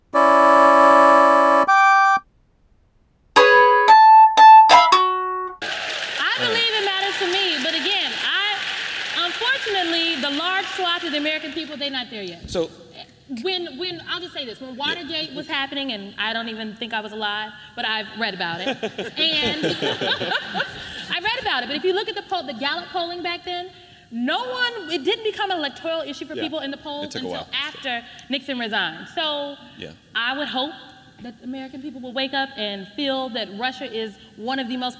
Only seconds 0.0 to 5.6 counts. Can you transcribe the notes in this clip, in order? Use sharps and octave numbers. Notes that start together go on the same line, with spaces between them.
C#4 E4 D5
G5 D6
G#4 B4 C#5
A5
A5
E5 F5 G#5 B5
F#4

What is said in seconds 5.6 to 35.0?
I believe it matters to me, but again, I unfortunately the large swath of the American people they're not there yet. So When when I'll just say this, when Watergate was happening, and I don't even think I was alive, but I've read about it, and I read about it. But if you look at the poll, the Gallup polling back then, no one it didn't become an electoral issue for Yeah. people in the polls until after Nixon resigned. So Yeah. I would hope that American people will wake up and feel that Russia is one of the most